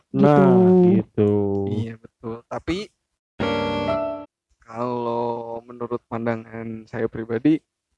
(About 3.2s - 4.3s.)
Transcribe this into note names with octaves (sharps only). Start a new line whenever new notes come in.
C#2 G2 A#3 C#4 D4
E5 E6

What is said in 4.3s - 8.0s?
kalau menurut pandangan saya pribadi